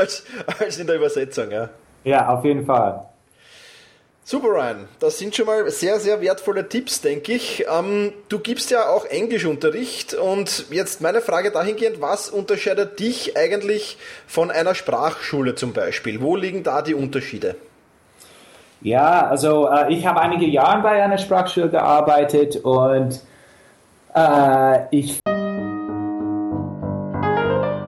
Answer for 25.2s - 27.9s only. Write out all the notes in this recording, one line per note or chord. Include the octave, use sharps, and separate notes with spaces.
G3 D#5
G#2
G#2
G#2
G1
G1
G1
G#4
A#4
G1
C5
D5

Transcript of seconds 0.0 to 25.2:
als, als in der Übersetzung. Ja, ja auf jeden Fall. Super, Ryan. Das sind schon mal sehr, sehr wertvolle Tipps, denke ich. Ähm, du gibst ja auch Englischunterricht und jetzt meine Frage dahingehend, was unterscheidet dich eigentlich von einer Sprachschule zum Beispiel? Wo liegen da die Unterschiede? Ja, also äh, ich habe einige Jahre bei einer Sprachschule gearbeitet und äh, ich